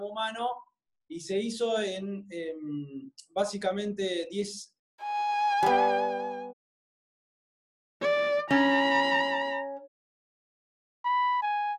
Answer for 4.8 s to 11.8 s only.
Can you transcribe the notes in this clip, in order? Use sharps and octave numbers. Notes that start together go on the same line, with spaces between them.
G#5
G3 B3
D5
C#4 A#5 B5
B5
G#5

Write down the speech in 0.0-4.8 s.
humano y se hizo en, básicamente 10